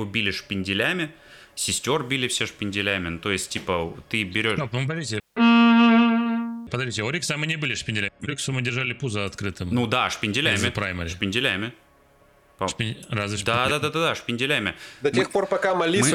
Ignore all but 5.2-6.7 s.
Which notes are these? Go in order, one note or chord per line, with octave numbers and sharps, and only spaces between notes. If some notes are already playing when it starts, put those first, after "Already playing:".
A#3